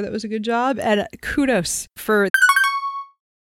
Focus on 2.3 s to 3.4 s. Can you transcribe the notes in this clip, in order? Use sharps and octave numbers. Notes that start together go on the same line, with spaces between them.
G6
F#6
C#6
G6
C#6